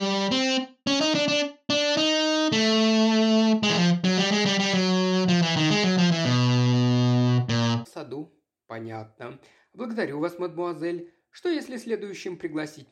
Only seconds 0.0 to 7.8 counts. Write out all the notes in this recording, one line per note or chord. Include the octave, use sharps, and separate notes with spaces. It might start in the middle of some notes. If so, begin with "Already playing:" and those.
Already playing: G3
C4
C#4
D#4
D4
D4
D4
D#4
A3
G#3
E3
F3
F#3
G3
G#3
G3
G3
F#3
F3
E3
D#3
G#3
F#3
F3
E3
B2
A#2